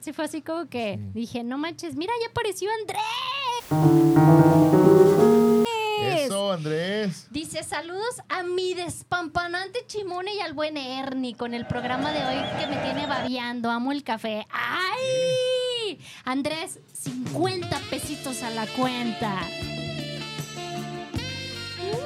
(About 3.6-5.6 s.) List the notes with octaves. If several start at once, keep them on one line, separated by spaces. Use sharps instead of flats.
D#3
D3 E4
D#3
E3
D#3
E4
E3 D#4
D#3
F#3
G3 E4
F#4
G4
A#3 G#4